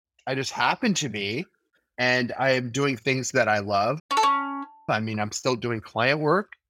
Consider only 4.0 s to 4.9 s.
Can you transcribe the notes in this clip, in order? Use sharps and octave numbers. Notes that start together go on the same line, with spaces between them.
C#4
A4
C#4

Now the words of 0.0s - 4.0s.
I just happen to be and I am doing things that I love.